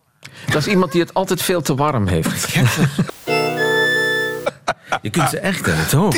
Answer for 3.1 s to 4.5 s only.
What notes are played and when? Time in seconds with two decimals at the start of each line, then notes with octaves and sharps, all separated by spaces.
3.27 B2 D#3 A4 F5 F#5 E7
3.57 A4 A6
3.93 A4